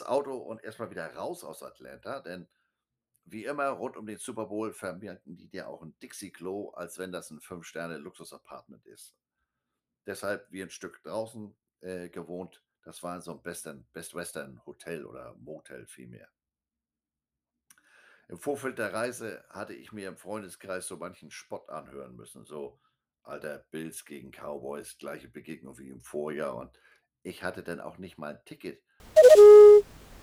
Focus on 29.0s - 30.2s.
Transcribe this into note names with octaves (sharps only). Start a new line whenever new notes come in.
D#5
B4
D#5
G#4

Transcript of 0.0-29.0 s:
Auto und erst mal wieder raus aus Atlanta, denn wie immer rund um den Super Bowl vermieten die dir auch 'n Dixie-Klo, als wenn das 'n Fünf-Sterne-Luxus-Apartment ist. Deshalb wir 'n Stück draußen, äh, gewohnt. Das war in so 'nem Western Best Western Hotel oder Motel vielmehr. Im Vorfeld der Reise hatte ich mir im Freundeskreis so manchen Spott anhören müssen, so: „Alter, Bills gegen Cowboys, gleiche Begegnung wie im Vorjahr.“ Und ich hatte dann auch nicht mal 'n Ticket